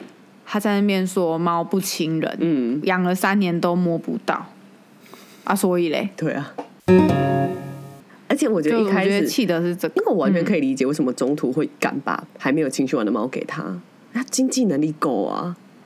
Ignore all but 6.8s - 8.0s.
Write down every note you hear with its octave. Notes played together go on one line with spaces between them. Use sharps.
F#3
D#4
C#3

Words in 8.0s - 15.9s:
而且我觉得一开始，气的是这个，因为我完全可以理解为什么中途会敢把还没有情绪完的猫给他，他经济能力够啊。